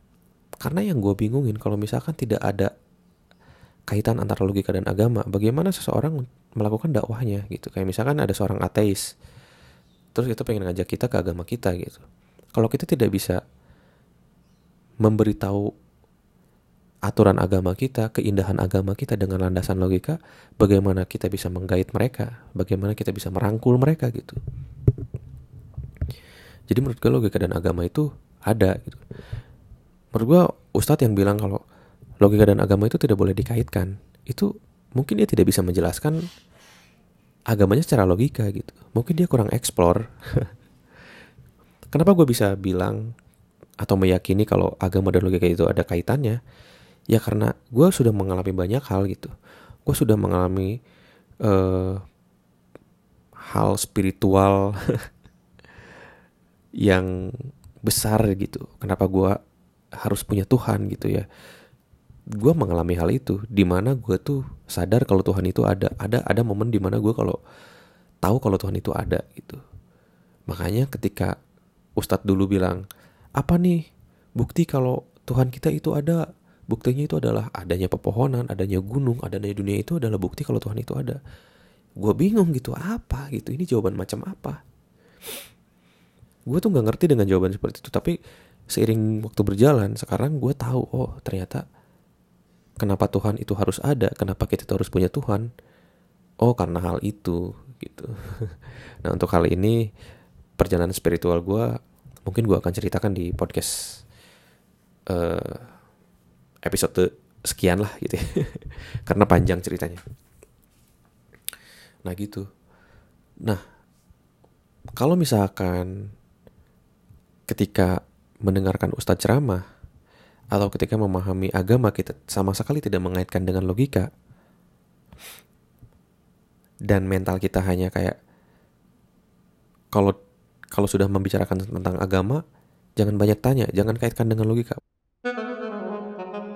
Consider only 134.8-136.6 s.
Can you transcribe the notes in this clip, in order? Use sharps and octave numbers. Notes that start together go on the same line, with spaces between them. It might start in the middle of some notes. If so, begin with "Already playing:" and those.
B3
A3
B3
A3
G#3
F#3
G#3
F#3
G#3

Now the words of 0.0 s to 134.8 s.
Karena yang gue bingungin kalau misalkan tidak ada kaitan antara logika dan agama bagaimana seseorang melakukan dakwahnya gitu kayak misalkan ada seorang ateis terus itu pengen ngajak kita ke agama kita gitu kalau kita tidak bisa memberitahu aturan agama kita, keindahan agama kita dengan landasan logika, bagaimana kita bisa menggait mereka, bagaimana kita bisa merangkul mereka gitu. Jadi menurut gue logika dan agama itu ada gitu. Menurut gue Ustadz yang bilang kalau logika dan agama itu tidak boleh dikaitkan. Itu mungkin dia tidak bisa menjelaskan agamanya secara logika gitu. Mungkin dia kurang eksplor. Kenapa gue bisa bilang atau meyakini kalau agama dan logika itu ada kaitannya? Ya karena gue sudah mengalami banyak hal gitu. Gue sudah mengalami uh, hal spiritual yang besar gitu. Kenapa gue harus punya Tuhan gitu ya? Gue mengalami hal itu di mana gue tuh sadar kalau Tuhan itu ada. Ada ada momen di mana gue kalau tahu kalau Tuhan itu ada gitu. Makanya ketika Ustadz dulu bilang apa nih bukti kalau Tuhan kita itu ada? Buktinya itu adalah adanya pepohonan adanya gunung adanya dunia itu adalah bukti kalau Tuhan itu ada. Gue bingung gitu apa gitu? Ini jawaban macam apa? Gue tuh nggak ngerti dengan jawaban seperti itu tapi seiring waktu berjalan sekarang gue tahu oh ternyata kenapa Tuhan itu harus ada? Kenapa kita harus punya Tuhan? Oh karena hal itu gitu. Nah untuk hal ini perjalanan spiritual gue mungkin gue akan ceritakan di podcast uh, episode sekian lah gitu ya. Karena panjang ceritanya. Nah gitu. Nah kalau misalkan ketika mendengarkan ustadz ceramah atau ketika memahami agama kita sama sekali tidak mengaitkan dengan logika. Dan mental kita hanya kayak kalau kalau sudah membicarakan tentang agama jangan banyak tanya. Jangan kaitkan dengan logika.